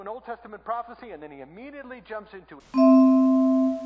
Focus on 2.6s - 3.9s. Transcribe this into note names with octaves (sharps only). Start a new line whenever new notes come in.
C4 E5